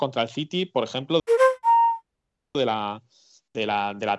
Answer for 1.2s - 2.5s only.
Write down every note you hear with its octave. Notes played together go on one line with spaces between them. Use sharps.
A#4
C5
A#5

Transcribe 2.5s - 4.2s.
de la, de la,